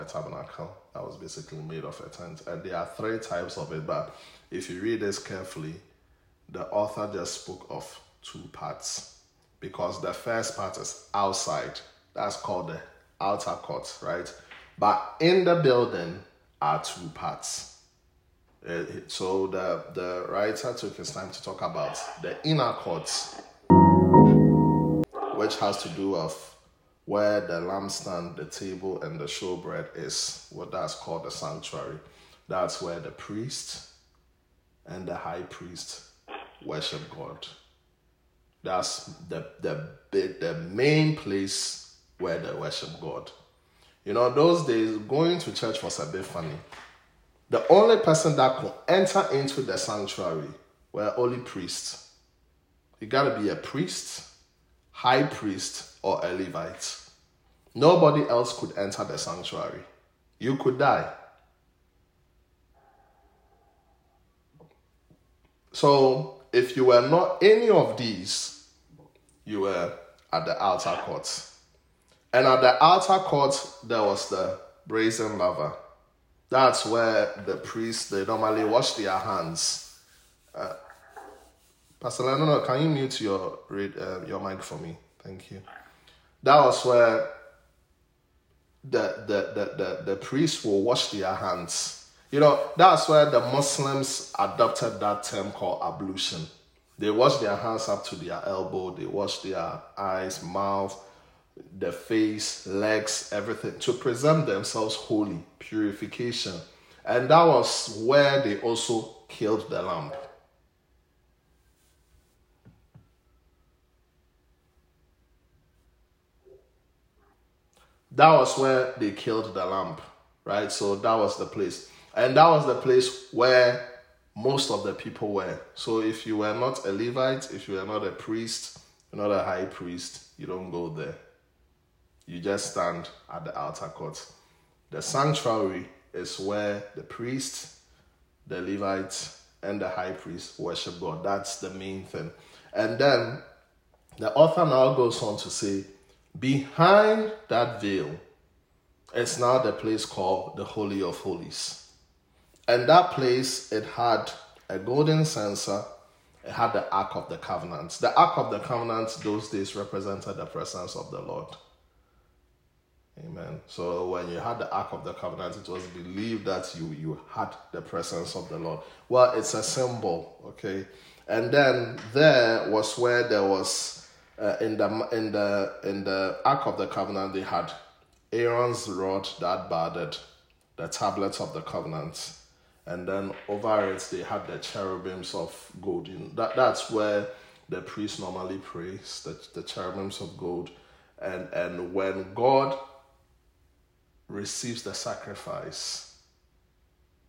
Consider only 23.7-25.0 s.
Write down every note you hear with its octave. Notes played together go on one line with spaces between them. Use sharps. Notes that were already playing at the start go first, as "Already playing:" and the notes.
Already playing: G#1 F#2 E3 A#5
D#2 D#3 G#3 B3 A#5